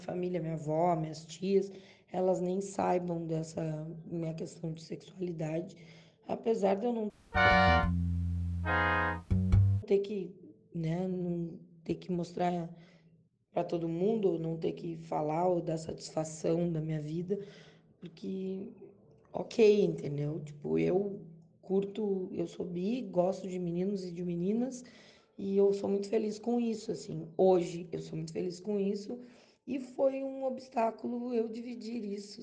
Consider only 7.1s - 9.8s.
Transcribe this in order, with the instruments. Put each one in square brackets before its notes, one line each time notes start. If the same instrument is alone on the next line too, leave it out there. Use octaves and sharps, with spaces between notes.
[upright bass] F#2 [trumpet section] F4 A#4 D5 F#5
[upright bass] G2
F#2
E2
F2
[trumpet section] B3 D#4 G#4 C5 F5
[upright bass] F#2
G2